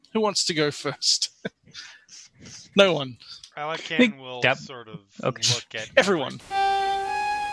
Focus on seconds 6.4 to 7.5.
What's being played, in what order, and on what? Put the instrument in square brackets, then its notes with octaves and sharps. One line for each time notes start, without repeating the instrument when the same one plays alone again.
[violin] G4
G#5